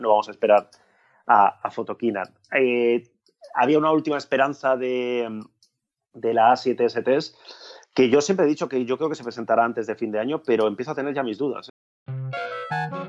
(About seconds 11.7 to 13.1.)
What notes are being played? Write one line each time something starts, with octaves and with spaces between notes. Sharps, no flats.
C3
B4 C#5 F5
E5
D#3 F#5 G#5 A5
E3 F#3 C#4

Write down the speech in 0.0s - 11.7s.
no vamos a esperar a, a Fotoquina. Eh, había una última esperanza de, de la A7STs que yo siempre he dicho que yo creo que se presentará antes de fin de año, pero empiezo a tener ya mis dudas.